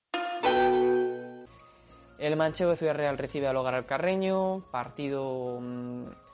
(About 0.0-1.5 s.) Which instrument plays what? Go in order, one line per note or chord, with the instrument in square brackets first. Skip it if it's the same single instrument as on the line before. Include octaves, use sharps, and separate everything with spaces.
[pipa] F4
[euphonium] B2 [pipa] A4 B4 G5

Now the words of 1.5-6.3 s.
El Manchego de Ciudad Real recibe al Hogar al Carreño, partido mm,